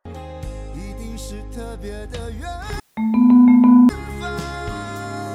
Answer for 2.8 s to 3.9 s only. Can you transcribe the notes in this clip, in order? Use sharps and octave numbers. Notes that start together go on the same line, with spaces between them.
A3
B3
B3
A3
B3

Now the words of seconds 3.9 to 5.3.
分，